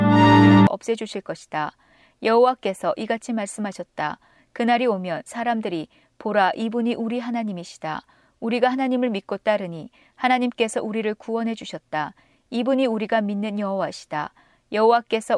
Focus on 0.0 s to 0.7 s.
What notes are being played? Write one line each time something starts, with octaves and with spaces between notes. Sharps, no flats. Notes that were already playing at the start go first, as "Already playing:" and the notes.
Already playing: A2 G3 D4
A#5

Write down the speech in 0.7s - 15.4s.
없애주실 것이다. 여호와께서 이같이 말씀하셨다. 그날이 오면 사람들이 보라 이분이 우리 하나님이시다. 우리가 하나님을 믿고 따르니 하나님께서 우리를 구원해 주셨다. 이분이 우리가 믿는 여호와시다. 여호와께서